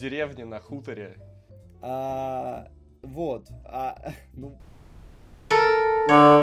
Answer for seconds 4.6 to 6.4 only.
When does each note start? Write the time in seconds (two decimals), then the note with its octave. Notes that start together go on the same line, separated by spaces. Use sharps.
5.50 A4 A#4
6.09 D3 C#5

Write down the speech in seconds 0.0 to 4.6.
деревне на хуторе. А, Вот, а, ну,